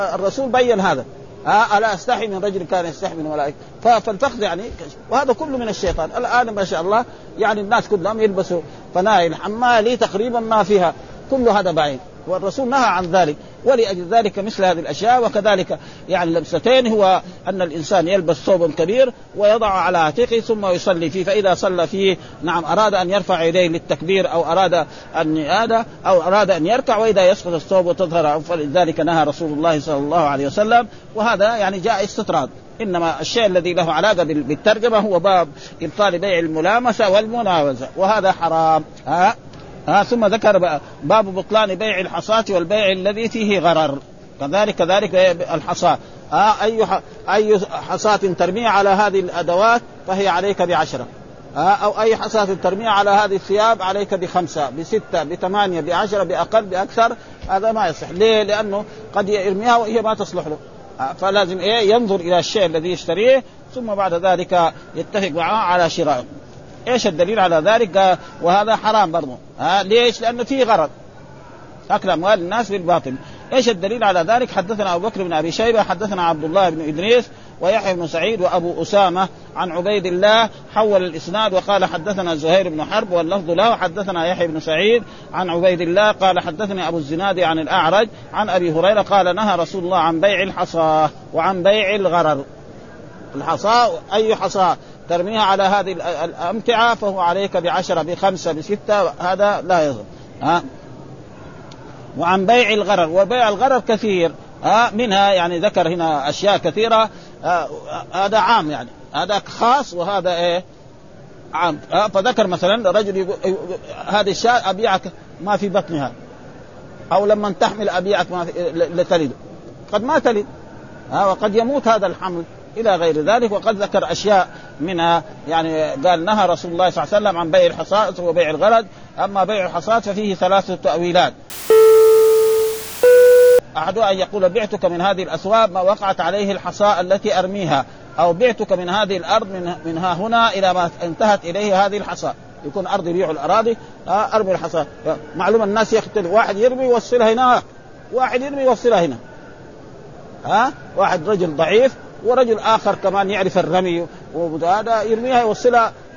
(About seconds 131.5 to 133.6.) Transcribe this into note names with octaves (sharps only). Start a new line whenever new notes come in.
A4
B4